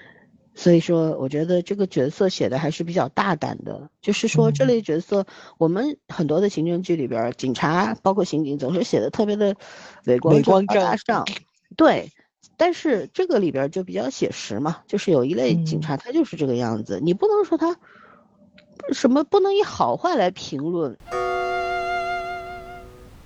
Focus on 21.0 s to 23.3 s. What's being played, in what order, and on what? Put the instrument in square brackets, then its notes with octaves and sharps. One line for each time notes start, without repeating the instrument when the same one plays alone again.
[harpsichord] B2 [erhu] F5